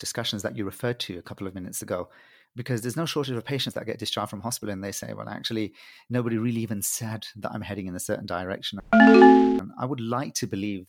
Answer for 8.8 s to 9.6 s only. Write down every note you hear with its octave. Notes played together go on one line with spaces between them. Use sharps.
A3
C4
A4
F#4
C4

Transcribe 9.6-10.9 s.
And I would like to believe